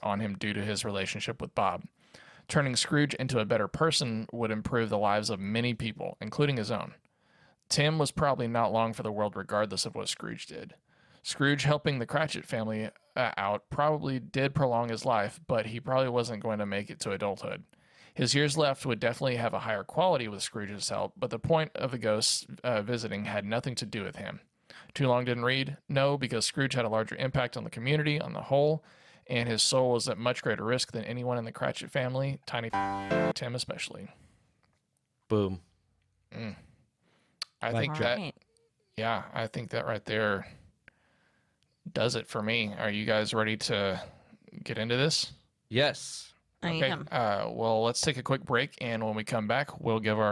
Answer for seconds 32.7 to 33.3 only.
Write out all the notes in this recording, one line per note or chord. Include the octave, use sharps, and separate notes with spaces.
G2 G5 B5
D3 F3 A3 C5 E5